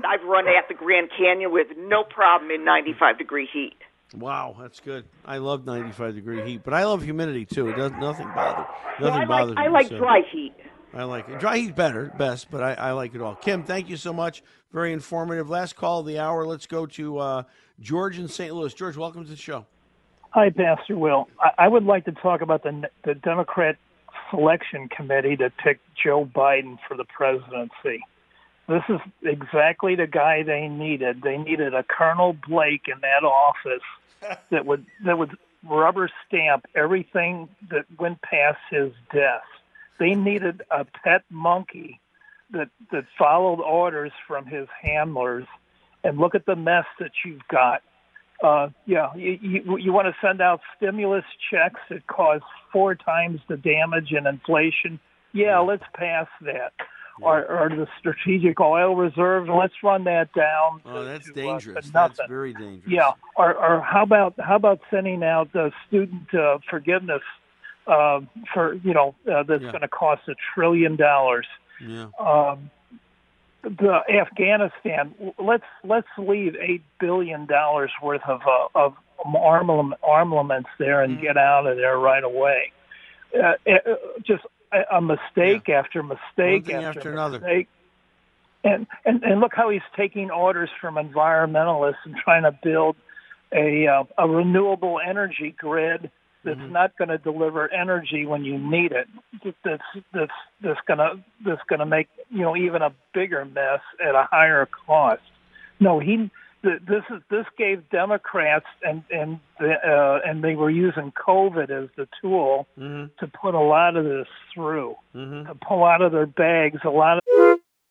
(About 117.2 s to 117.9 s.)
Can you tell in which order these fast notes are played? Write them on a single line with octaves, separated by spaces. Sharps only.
B4 G#4 F4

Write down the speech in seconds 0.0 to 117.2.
I've run at the Grand Canyon with no problem in 95 degree heat. Wow, that's good. I love 95 degree heat, but I love humidity too. It does nothing bother. Well, Nothing I bothers like I me. like so- dry heat. I like it. Dry heat's better, best, but I, I like it all. Kim, thank you so much. Very informative. Last call of the hour. Let's go to uh, George in St. Louis. George, welcome to the show. Hi, Pastor Will. I, I would like to talk about the the Democrat selection committee that picked Joe Biden for the presidency. This is exactly the guy they needed. They needed a Colonel Blake in that office that would that would rubber stamp everything that went past his desk. They needed a pet monkey that that followed orders from his handlers. And look at the mess that you've got. Uh, yeah, you, you, you want to send out stimulus checks that cause four times the damage and inflation. Yeah, let's pass that. Or, or the strategic oil reserve, let's run that down. Oh, that's to, uh, dangerous. to that's very dangerous. Yeah, or, or how about how about sending out the student uh, forgiveness uh, for you know uh, that's Yeah. going to cost a trillion dollars. Yeah. Um, the Afghanistan. Let's let's leave eight billion dollars worth of uh, of armament, armaments there and get out of there right away. Uh, uh, just a, a mistake after mistake after, after another. mistake. And, and and look how he's taking orders from environmentalists and trying to build a uh, a renewable energy grid that's Mm-hmm. not going to deliver energy when you need it. That's that's that's going to that's going to make you know even a bigger mess at a higher cost. No, he this is this gave Democrats and and uh, and they were using COVID as the tool Mm-hmm. to put a lot of this through, to pull out of their bags a lot